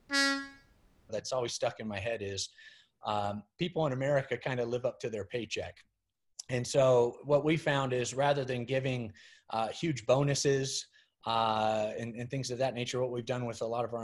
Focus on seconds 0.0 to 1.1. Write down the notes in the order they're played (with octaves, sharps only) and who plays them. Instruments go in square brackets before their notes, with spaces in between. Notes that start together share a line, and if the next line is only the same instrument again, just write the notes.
[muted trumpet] C#4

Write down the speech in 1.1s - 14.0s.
that's always stuck in my head is um, people in america kind of live up to their paycheck and so what we found is rather than giving uh, huge bonuses uh, and, and, things of that nature, what we've done with a lot of our